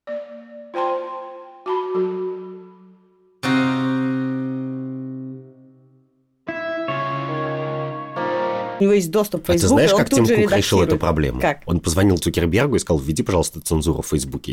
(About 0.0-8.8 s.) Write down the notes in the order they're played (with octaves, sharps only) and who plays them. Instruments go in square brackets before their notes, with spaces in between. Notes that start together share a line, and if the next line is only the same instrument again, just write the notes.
[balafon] A#3 D5
F4 C5 G5 A5 C6
F#4 A5 B5
F#3 F#4 A4
[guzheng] C3 D#4 F#4 F5
[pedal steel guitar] E4 [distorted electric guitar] E5
[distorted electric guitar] C#3 F4 [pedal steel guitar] C#5
[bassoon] D#3
[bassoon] F3 [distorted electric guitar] G3 D#4 [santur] A#3 A#4